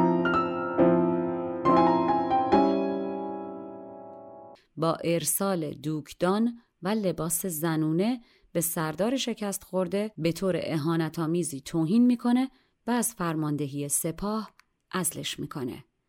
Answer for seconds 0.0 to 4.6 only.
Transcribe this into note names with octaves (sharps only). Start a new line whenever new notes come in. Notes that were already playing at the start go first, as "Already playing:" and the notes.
Already playing: F3 C4 E4 A#5
F6
E6
F3 C4 E4
F3 C4 E4 C6
G#5
A#5
G#5
G5
G3 C#4 E4 G#5